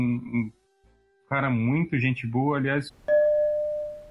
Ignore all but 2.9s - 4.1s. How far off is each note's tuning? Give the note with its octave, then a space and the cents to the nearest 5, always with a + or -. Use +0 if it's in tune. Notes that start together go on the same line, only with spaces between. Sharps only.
D5 +35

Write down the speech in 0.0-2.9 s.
um, cara muito gente boa. Aliás,